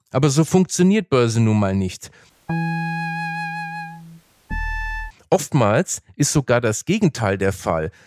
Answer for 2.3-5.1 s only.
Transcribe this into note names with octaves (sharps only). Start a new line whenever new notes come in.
E3 G#5
D#1 A5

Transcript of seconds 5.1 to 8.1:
Oftmals ist sogar das Gegenteil der Fall.